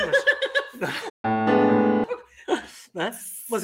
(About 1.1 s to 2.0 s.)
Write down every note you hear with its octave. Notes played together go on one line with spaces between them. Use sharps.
A2
G#3 B3 D4
A2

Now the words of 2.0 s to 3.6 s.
É? Mas